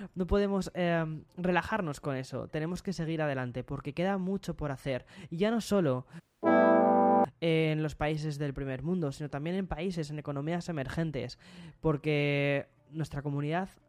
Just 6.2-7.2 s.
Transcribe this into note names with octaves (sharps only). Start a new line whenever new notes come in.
A2 G3 B3 E4